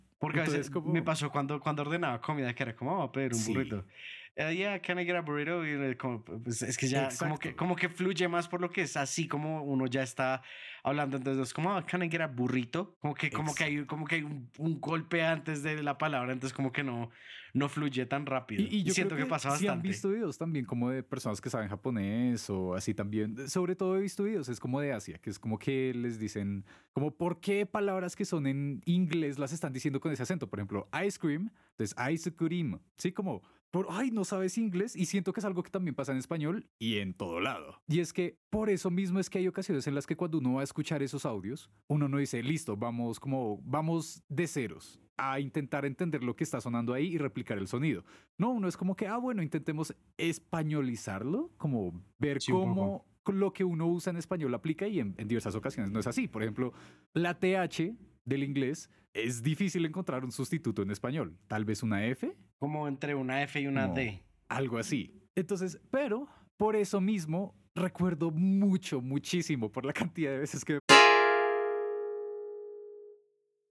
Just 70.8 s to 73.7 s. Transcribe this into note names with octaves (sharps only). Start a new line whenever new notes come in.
F4 G#4 A#4 D5 E5 G#5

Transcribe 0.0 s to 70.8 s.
Porque a veces como- me pasó cuando, cuando ordenaba comida que era como, vamos a pedir un Sí. burrito. Eh, yeah, can I get a burrito? Y como, pues, es que ya como que, como que fluye más por lo que es así como uno ya está hablando. Entonces es como, "Ah, can I get a burrito? Como que, como que hay, como que hay un, un golpe antes de la palabra. Entonces como que no, no fluye tan rápido. Y, y yo siento creo que, pasa sí han bastante. visto videos también como de personas que saben japonés o así también. Sobre todo he visto videos, es como de Asia, que es como que les dicen, como por qué palabras que son en inglés las están diciendo con ese acento. Por ejemplo, ice cream, entonces ice cream. Sí, como, por, ay, no sabes inglés. Y siento que es algo que también pasa en español y en todo lado. Y es que por eso mismo es que hay ocasiones en las que cuando uno va a escuchar esos audios, uno no dice, listo, vamos como, vamos de ceros a intentar entender lo que está sonando ahí y replicar el sonido. No, uno es como que, ah, bueno, intentemos españolizarlo, como ver Sí, cómo lo que uno usa en español aplica y en, en diversas ocasiones no es así. Por ejemplo, la TH del inglés es difícil encontrar un sustituto en español. Tal vez una F, Como entre una F y una No. D. algo así. Entonces, pero por eso mismo recuerdo mucho, muchísimo por la cantidad de veces que me